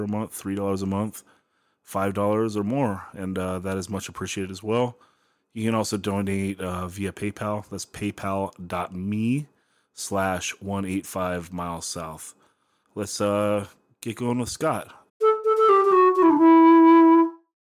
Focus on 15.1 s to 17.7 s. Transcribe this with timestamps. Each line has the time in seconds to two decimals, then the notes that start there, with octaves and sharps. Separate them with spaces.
15.22 A4
15.45 A4
15.57 A4
15.69 G4
15.85 G4
15.92 F#4
16.16 F#4
16.22 E4
16.30 D4
16.38 E4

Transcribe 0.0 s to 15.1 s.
a month, $3 a month $5 or more, and uh, that is much appreciated as well. You can also donate uh, via PayPal. That's paypal.me slash 185 miles south. Let's uh, get going with Scott.